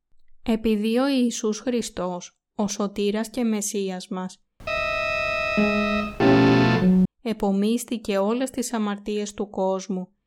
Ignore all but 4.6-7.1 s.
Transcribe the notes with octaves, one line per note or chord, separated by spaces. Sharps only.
D#5 E5
G#3
B2 F3 A3 C#4 E4 G4
F#3